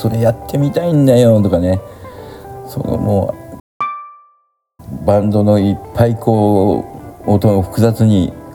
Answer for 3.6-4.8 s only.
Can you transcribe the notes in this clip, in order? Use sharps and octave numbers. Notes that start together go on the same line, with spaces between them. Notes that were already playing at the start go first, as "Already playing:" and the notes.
D6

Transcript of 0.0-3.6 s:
それやってみたいんだよとかね。そのも